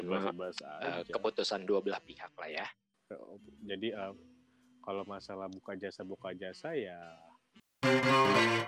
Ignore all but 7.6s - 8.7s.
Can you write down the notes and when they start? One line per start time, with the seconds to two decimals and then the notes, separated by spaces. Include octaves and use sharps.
7.83 B2
8.03 B2
8.09 C3
8.25 G2
8.34 A2